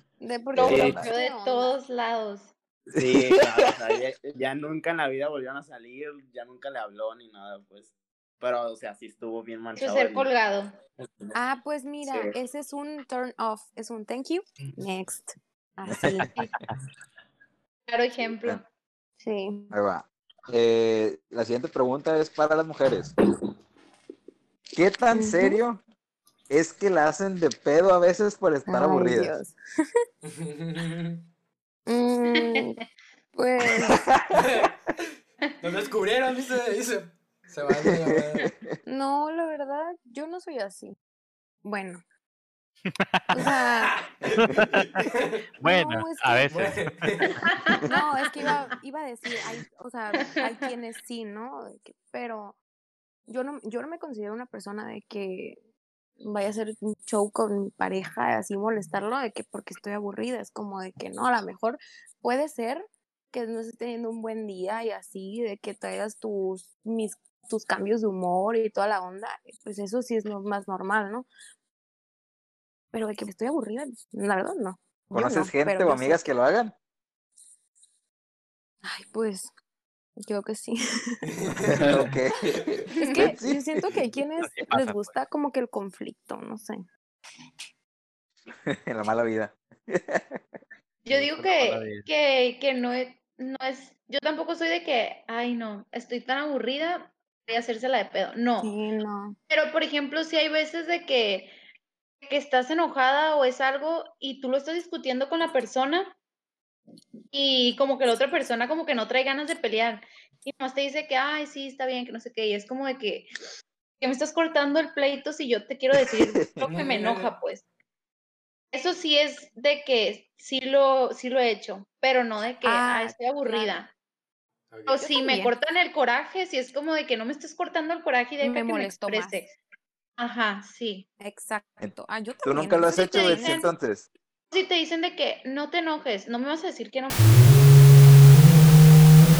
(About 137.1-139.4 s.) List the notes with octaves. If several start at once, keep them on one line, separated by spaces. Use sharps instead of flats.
A2
B2
C#3
D#3
E3
D#3
E3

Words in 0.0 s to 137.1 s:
De por lo Sí. qué bloqueó de todos lados. Sí, claro, o sea, ya, ya nunca en la vida volvieron a salir, ya nunca le habló ni nada, pues. Pero, o sea, sí estuvo bien manchado. ser colgado. Ah, pues mira, Sí. ese es un turn off. Es un thank you. Next. Así. Claro ejemplo. Sí. Ahí va. Eh, la siguiente pregunta es para las mujeres. ¿Qué tan serio es que la hacen de pedo a veces por estar Ay, aburridas? Dios. Mm, pues Nos descubrieron, dice, dice. Se va a no, la verdad, yo no soy así. Bueno. O sea, Bueno, No, es a que- veces. no, es que iba, iba a decir, hay, o sea, hay quienes sí, ¿no? Pero yo no, yo no me considero una persona de que vaya a hacer un show con mi pareja, así molestarlo, de que porque estoy aburrida, es como de que no, a lo mejor puede ser que no estés teniendo un buen día y así, de que traigas tus, mis, tus cambios de humor y toda la onda, pues eso sí es lo más normal, ¿no? Pero de que estoy aburrida, la verdad no. ¿Conoces no, gente o sé amigas que lo hagan? Ay, pues, creo que sí. Ok. Es que Sí. yo siento que hay quienes pasa, les gusta como que el conflicto, no sé. En la mala vida. Yo digo que, que, que no, es, no es, yo tampoco soy de que, ay no, estoy tan aburrida, voy a hacérsela de pedo. No, Sí, no. pero por ejemplo, si hay veces de que, que estás enojada o es algo y tú lo estás discutiendo con la persona y como que la otra persona como que no trae ganas de pelear y más te dice que, ay, sí, está bien, que no sé qué, y es como de que, que me estás cortando el pleito si yo te quiero decir lo que me enoja, pues. Eso sí es de que sí lo, sí lo he hecho, pero no de que, Ah, estoy aburrida. Ok. O si me cortan el coraje, si es como de que no me estés cortando el coraje y Me que me más. exprese. Ajá, sí. Exacto. Ah, yo ¿Tú nunca lo has hecho, Betsy, entonces? Si te dicen de que no te enojes, no me vas a decir que no